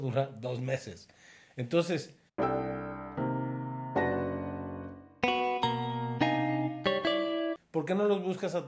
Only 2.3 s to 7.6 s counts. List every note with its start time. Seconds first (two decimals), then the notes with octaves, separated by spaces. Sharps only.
2.38 C2 D4 A4 G5 E6
3.17 C3 D#3 A#3
3.95 F#1 D4 F#4 B4 A5 A#6
5.24 B3 F#4
5.63 B2 A#3 A#5
6.21 C3 D4 D#4 D#5 F5 G#5
6.86 G3 C#5
7.05 E4 D5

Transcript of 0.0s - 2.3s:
dura dos meses. Entonces,